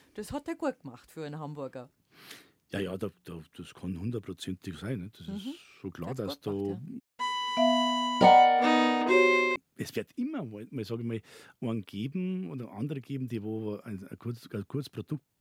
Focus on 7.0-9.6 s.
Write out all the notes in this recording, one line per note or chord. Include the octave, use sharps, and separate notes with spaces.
B5
B3 E5 F5
A#4 D5 D#5 F#5 G5 A#5
B3 D#4
F#4 G4 C5 C#5